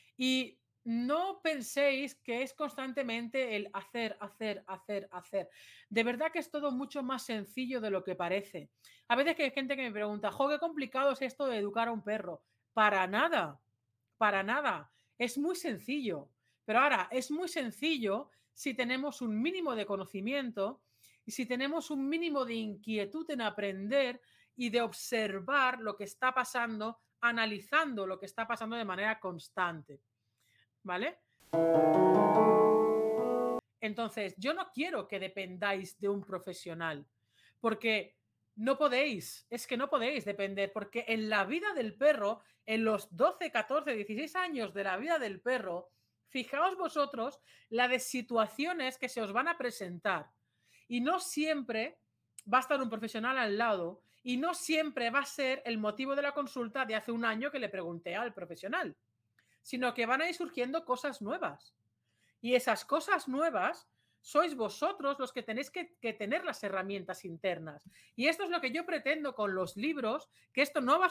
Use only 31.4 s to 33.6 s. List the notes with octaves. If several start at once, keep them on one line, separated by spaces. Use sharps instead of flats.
E3
D#3
F#3
G#3
A3
B3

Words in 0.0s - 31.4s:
Y no penséis que es constantemente el hacer, hacer, hacer, hacer. De verdad que es todo mucho más sencillo de lo que parece. A veces que hay gente que me pregunta, jo, qué complicado es esto de educar a un perro. Para nada, para nada. Es muy sencillo. Pero ahora, es muy sencillo si tenemos un mínimo de conocimiento y si tenemos un mínimo de inquietud en aprender y de observar lo que está pasando, analizando lo que está pasando de manera constante. ¿Vale?